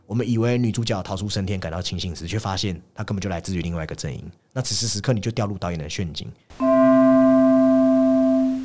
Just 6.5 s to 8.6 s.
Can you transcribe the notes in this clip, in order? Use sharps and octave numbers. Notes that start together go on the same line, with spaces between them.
C4 E5